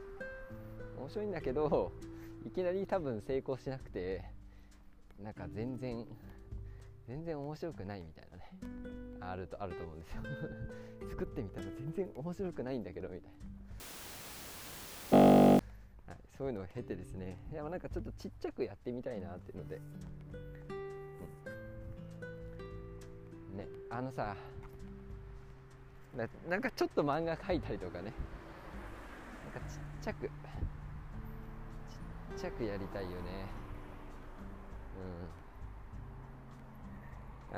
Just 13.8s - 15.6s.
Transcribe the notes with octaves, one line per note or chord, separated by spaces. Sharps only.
G1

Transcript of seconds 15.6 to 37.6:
な、はい、そういうのを経てですね。でもなんかちょっとちっちゃくやってみたいなっていうので、あのさなんかちょっと漫画描いたりとかね。なんかちっちゃくちっちゃくやりたいよね。うん。